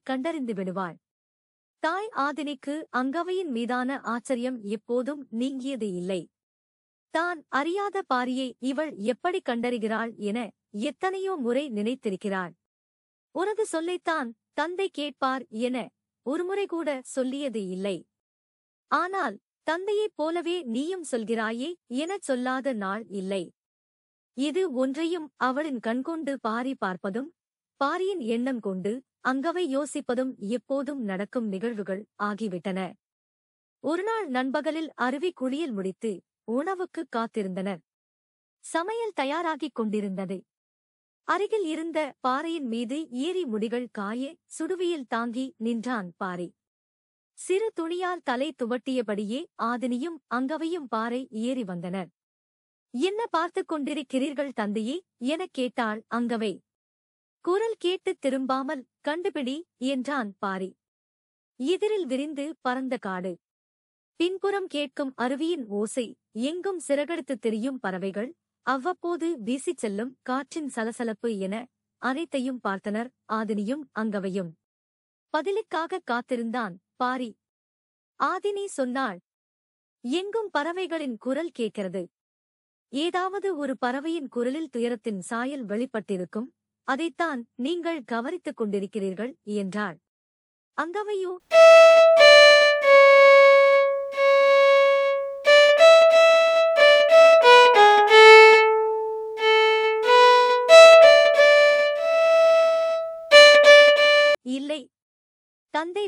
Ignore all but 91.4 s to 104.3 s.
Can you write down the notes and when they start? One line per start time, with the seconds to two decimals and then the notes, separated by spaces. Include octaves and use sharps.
91.53 E5
92.19 D5
92.84 C#5
94.15 C#5
95.47 D5
95.79 E5
96.12 E5
96.77 D5
97.10 E5
97.43 B4
97.76 G#4
98.09 A4
99.39 A4
100.05 B4
100.70 E5
101.03 D5
101.36 D5
102.01 E5
103.32 D5
103.65 D5
103.98 D5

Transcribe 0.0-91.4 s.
கண்டறிந்து விடுவாள். தாய் ஆதினிக்கு அங்கவையின் மீதான ஆச்சரியம் எப்போதும் நீங்கியது இல்லை. தான் அறியாத பாரியை இவள் எப்படி கண்டறிகிறாள் என எத்தனையோ முறை நினைத்திருக்கிறாள். உனது சொல்லைத்தான் தந்தை கேட்பார் என ஒருமுறை கூட சொல்லியது இல்லை. ஆனால் தந்தையைப் போலவே நீயும் சொல்கிறாயே எனச் சொல்லாத நாள் இல்லை. இது ஒன்றையும் அவளின் கண்கொண்டு பாரி பார்ப்பதும் பாரியின் எண்ணம் கொண்டு அங்கவை யோசிப்பதும் எப்போதும் நடக்கும் நிகழ்வுகள் ஆகிவிட்டன. ஒருநாள் நண்பகலில் அருவி குளியல் முடித்து உணவுக்கு காத்திருந்தனர் சமையல் தயாராகிக் கொண்டிருந்தது. அருகில் இருந்த பாறையின் மீது ஏரி முடிகள் காய சுடுவியில் தாங்கி நின்றான் பாறை. சிறு துணியால் தலை துவட்டியபடியே ஆதினியும் அங்கவையும் பாறை ஏறி வந்தனர். என்ன பார்த்துக் கொண்டிருக்கிறீர்கள் தந்தையே? எனக் கேட்டாள் அங்கவை. குரல் கேட்டுத் திரும்பாமல் கண்டுபிடி என்றான் பாரி. எதிரில் விரிந்து பறந்த காடு. பின்புறம் கேட்கும் அருவியின் ஓசை எங்கும் சிறகெடுத்துத் திரியும் பறவைகள் அவ்வப்போது வீசிச் செல்லும் காற்றின் சலசலப்பு என அனைத்தையும் பார்த்தனர் ஆதினியும் அங்கவையும். பதிலுக்காக காத்திருந்தான் பாரி. ஆதினி சொன்னாள் எங்கும் பறவைகளின் குரல் கேட்கிறது. ஏதாவது ஒரு பறவையின் குரலில் துயரத்தின் சாயல் வெளிப்பட்டிருக்கும் அதைத்தான் நீங்கள் கவனித்துக் கொண்டிருக்கிறீர்கள் என்றாள். அங்கவையோ